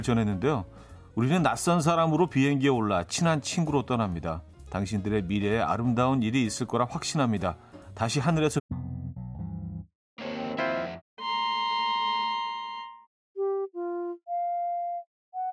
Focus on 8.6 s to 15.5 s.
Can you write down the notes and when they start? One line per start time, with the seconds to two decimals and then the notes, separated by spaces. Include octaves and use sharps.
8.71 B1 F2 C3 B3
9.16 B1 F#3
9.38 D2 G2 E3 F3
10.20 D#2 G#2 A#3 C4 C#5
10.58 F2 E4 F4 C5 E5
11.21 A#5 C6
13.36 G4
13.74 F4
14.28 F5
15.34 F#5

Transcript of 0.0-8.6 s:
전했는데요. 우리는 낯선 사람으로 비행기에 올라 친한 친구로 떠납니다. 당신들의 미래에 아름다운 일이 있을 거라 확신합니다. 다시 하늘에서